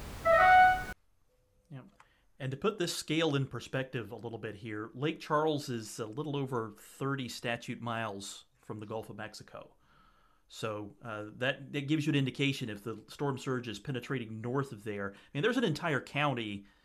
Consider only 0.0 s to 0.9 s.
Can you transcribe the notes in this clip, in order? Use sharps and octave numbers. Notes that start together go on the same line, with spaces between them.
E5
D#5
F#5